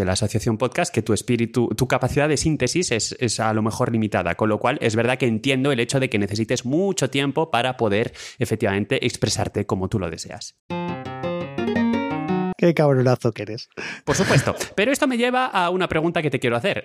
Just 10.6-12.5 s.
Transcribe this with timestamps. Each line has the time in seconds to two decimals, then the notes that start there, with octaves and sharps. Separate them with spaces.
10.70 F3
10.88 C3
11.05 C3
11.23 F3
11.41 C#3
11.58 A#3 F4
11.67 G#4
11.75 A#3 D#5
11.93 C#4 A#4
12.10 D#3
12.28 F#3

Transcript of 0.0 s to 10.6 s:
de la Asociación Podcast que tu espíritu, tu capacidad de síntesis es, es a lo mejor limitada, con lo cual es verdad que entiendo el hecho de que necesites mucho tiempo para poder efectivamente expresarte como tú lo deseas.